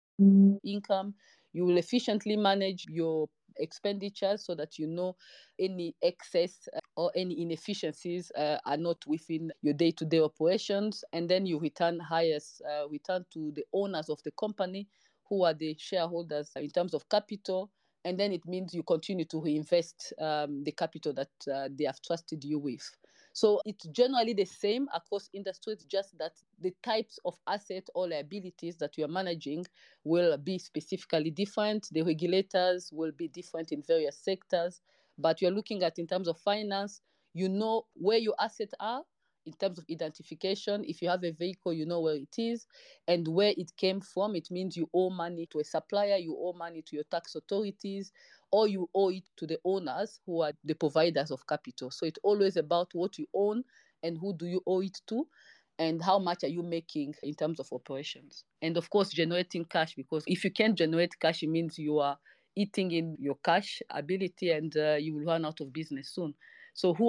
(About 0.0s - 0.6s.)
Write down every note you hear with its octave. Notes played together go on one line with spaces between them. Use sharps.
G3